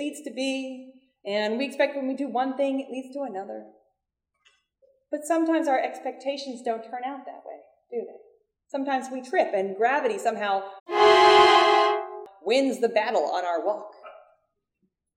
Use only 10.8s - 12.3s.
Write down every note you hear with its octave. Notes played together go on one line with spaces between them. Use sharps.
F4 F#4 G#4 E5 G5 C6